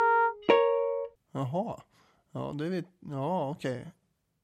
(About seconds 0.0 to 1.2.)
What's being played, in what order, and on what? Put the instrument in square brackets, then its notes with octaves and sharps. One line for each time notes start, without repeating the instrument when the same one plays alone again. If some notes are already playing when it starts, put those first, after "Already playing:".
Already playing: [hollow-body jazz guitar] G#4 [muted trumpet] A#4
[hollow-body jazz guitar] A#4 C#5